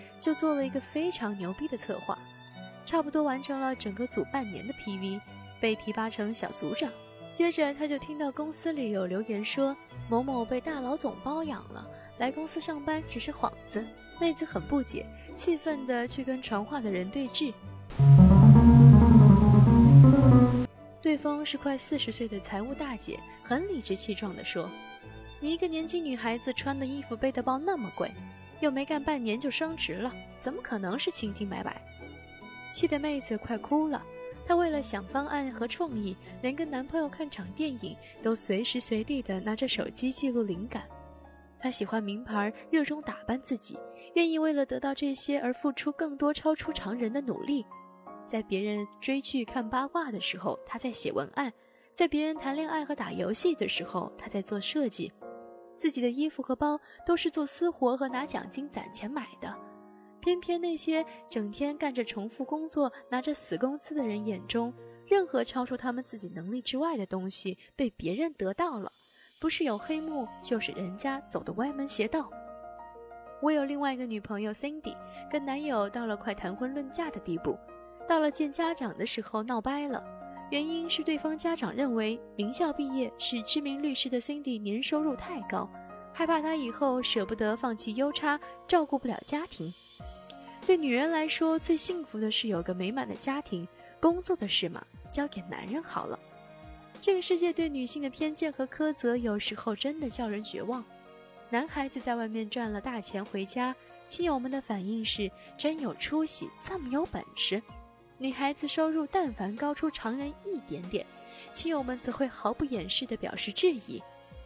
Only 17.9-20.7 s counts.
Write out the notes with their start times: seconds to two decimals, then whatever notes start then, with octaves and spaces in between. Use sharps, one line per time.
17.99 C#3
18.18 D2 F#3
18.30 G3
18.37 C#3
18.43 A3
18.55 D2 A#3
18.67 A#3
18.74 C#3
18.80 A#3
18.93 D#2 G#3
19.02 A#3
19.11 C#3 A3
19.20 G#3
19.29 C#2 G3
19.42 G#3
19.48 C3
19.54 G#3
19.66 D2 A#3
19.85 C#3
20.03 C2 C4
20.13 C#4
20.22 B2 C4
20.31 B3